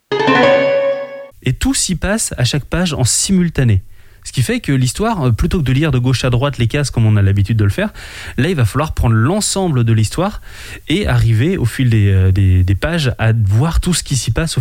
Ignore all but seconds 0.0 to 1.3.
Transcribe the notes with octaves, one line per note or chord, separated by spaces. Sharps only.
G#4
A4
C4
B3
C#5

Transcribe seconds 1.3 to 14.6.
Et tout s'y passe à chaque page en simultané. Ce qui fait que l'histoire, euh, plutôt que de lire de gauche à droite les cases comme on a l'habitude de le faire, là il va falloir prendre l'ensemble de l'histoire et arriver au fil des, des, pages à voir tout ce qui s'y passe au